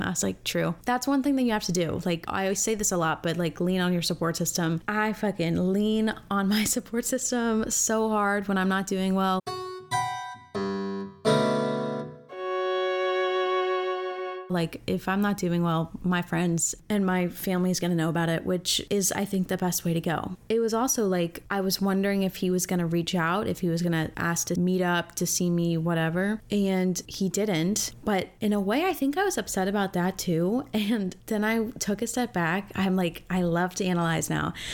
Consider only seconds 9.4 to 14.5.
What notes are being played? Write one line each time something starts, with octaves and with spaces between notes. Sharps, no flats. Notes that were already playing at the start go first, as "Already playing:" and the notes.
F#4
F#5 G5 B5
G2
B2 D3 A3 B3 C#4 D#4
F#4 C#5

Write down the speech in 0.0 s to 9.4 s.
I was like, true. That's one thing that you have to do. Like, I always say this a lot, but like, lean on your support system. I fucking lean on my support system so hard when I'm not doing well.